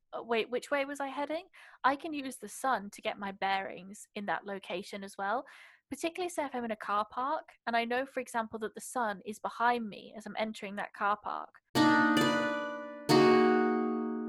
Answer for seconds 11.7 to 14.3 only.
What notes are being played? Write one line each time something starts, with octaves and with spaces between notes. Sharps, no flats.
A#3 D4 D#4
B4 D5
A#3 D#4 F#4 G#4